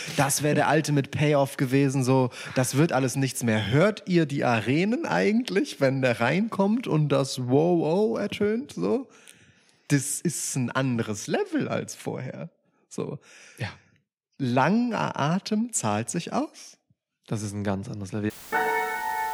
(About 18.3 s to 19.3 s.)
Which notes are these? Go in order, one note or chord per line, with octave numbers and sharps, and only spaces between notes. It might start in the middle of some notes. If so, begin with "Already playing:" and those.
A4 F#5 A#5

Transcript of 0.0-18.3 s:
Das wäre der Ultimate Payoff gewesen, so. Das wird alles nichts mehr. Hört ihr die Arenen eigentlich, wenn der reinkommt und das Wow Wow ertönt, so? Das ist ein anderes Level als vorher. So. Ja. Langer Atem zahlt sich aus. Das ist ein ganz anderes Level.